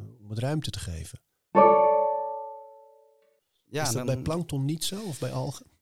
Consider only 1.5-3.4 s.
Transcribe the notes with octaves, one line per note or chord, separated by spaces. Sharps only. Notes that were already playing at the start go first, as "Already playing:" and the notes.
A4 C#5 D5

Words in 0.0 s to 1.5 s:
om het ruimte te geven.